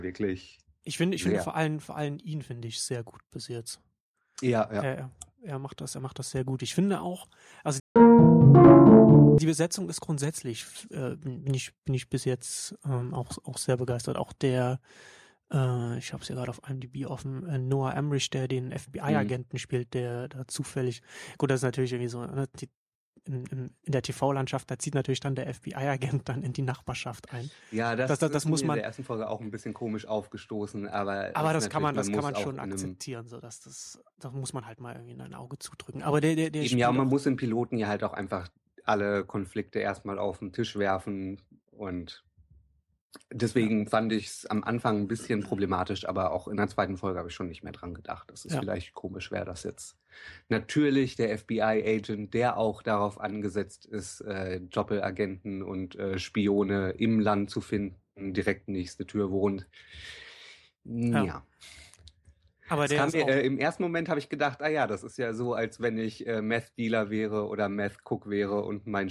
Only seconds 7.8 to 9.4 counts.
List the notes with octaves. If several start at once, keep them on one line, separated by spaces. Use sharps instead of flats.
A#3 A#4
E3
C#3
F4
C#4 E4
A3
D3